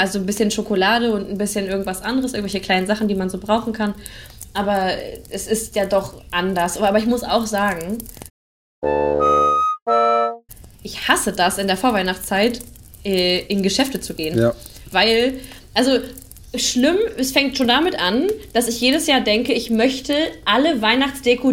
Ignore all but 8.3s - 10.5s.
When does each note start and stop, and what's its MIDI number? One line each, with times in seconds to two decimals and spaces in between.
8.83 9.57 38
8.83 9.13 81
9.20 9.72 87
9.88 10.33 58
9.88 10.24 74
9.88 10.24 88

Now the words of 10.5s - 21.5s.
ich hasse das in der Vorweihnachtszeit, äh, in Geschäfte zu gehen. Ja. Weil, also schlimm, es fängt schon damit an, dass ich jedes Jahr denke, ich möchte alle Weihnachtsdeko,